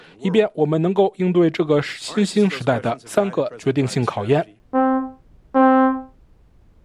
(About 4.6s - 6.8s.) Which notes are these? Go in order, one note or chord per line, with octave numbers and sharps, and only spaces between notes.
C4
C4